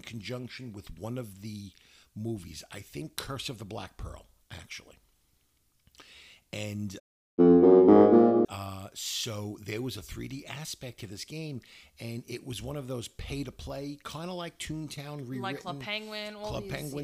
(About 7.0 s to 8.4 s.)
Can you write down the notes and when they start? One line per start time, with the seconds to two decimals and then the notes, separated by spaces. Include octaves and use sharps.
7.39 F2
7.62 F#2
7.87 G#2
8.12 A#2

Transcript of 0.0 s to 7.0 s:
conjunction with one of the movies. I think Curse of the Black Pearl, actually. And